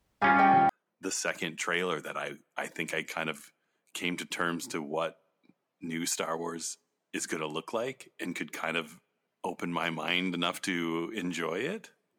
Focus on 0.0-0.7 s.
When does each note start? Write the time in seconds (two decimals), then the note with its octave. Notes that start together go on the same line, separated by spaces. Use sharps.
0.21 G3 C#4 F4 F5 G#5
0.39 D#5 G5